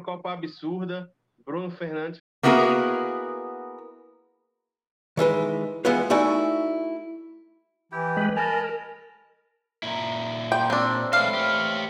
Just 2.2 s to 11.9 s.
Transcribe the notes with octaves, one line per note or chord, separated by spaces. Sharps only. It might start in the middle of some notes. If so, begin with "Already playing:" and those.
A#3 B3 E4 F#4 G#4 A#4
D#3 E3 G#3 B4
E3 G#3 B3 F4 B4
A3 D#4 E4 F#4 D5 G#5
E3 E4 G4 G5
G#3 B4
A#4 D#5 G#5 A5 B5
A#2 E4 A#5
G4 A#4 C5 G5
C4 D4 C5 C#5 E5
A2 E3 G#3 A4 F5 D6
G4 C#5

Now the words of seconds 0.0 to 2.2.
Copa absurda, Bruno Fernandes